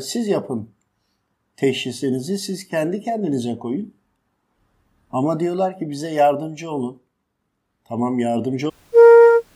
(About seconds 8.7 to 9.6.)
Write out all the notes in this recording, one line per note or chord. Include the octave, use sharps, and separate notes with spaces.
A#4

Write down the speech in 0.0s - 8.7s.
siz yapın teşhisinizi, siz kendi kendinize koyun. Ama diyorlar ki bize yardımcı olun. Tamam yardımcı